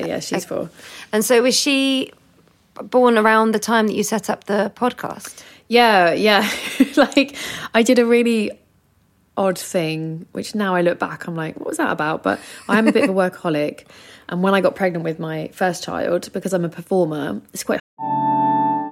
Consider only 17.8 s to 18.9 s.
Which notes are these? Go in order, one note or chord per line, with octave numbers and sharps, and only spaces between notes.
C#3 F#3 A3 D4 G5 A5